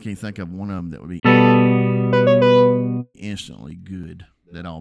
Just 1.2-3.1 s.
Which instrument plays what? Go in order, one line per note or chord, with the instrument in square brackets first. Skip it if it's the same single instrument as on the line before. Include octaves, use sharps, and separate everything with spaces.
[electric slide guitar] B2 G3 B3 [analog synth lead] A4
[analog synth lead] B4
C#5
B4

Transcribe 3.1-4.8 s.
instantly good. That all